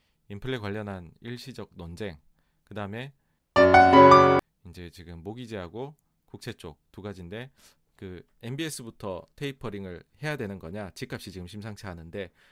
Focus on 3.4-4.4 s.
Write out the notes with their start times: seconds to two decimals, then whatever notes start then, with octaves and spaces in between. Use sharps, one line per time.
3.56 F#2 D5
3.74 F#5
3.93 C#3 F#3 C#4 B5
4.11 D6